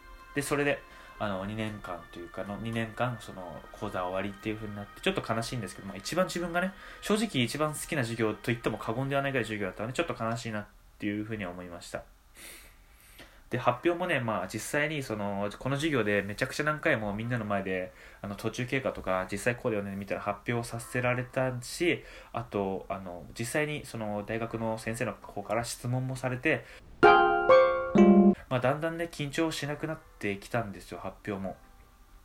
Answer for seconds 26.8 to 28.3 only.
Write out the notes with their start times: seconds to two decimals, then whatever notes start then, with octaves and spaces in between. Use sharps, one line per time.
27.03 F4 G#4 G5 F6
27.49 C5 C#6 D6
27.95 G3 G#3 F4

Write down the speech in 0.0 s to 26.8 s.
でそれで あの2年間というかの2年間その講座終わりっていう風になってちょっと悲しいんですけど、まあ、一番自分がね正直一番好きな授業と言っても過言ではないぐらい授業だったのでちょっと悲しいなっ ていう風には思いました。で発表もね、まあ、実際にそのこの授業でめちゃくちゃ何回もみんなの前であの途中経過とか実際こうだよねみたいな発表させられたしあとあの実際にその大学の先生の方から質問もされて、